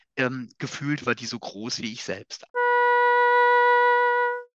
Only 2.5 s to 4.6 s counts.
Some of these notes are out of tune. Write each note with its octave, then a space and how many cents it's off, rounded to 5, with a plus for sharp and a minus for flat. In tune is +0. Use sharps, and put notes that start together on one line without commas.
B4 -25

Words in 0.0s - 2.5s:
Ähm, gefühlt war die so groß wie ich selbst.